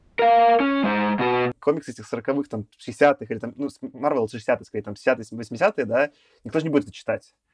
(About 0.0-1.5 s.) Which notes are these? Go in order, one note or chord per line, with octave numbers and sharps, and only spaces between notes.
A#4 F5
C#4
G#3 C5
B2 F#4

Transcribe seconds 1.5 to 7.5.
комиксы этих 40-х, там, 60-х, или там, ну, Марвел 60-х, скорее, там, 70-е, 80-е, да, никто же не будет это читать.